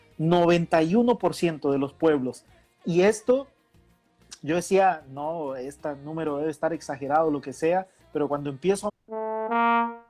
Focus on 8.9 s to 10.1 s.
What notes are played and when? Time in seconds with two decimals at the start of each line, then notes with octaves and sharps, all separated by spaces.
9.11 A3
9.49 A#3